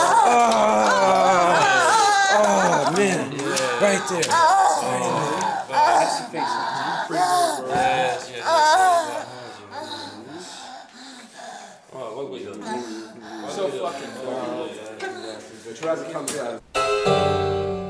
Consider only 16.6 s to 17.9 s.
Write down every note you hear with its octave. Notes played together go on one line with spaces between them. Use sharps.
G#4 C5 E5 F#5 A#5
F#2 D3 G4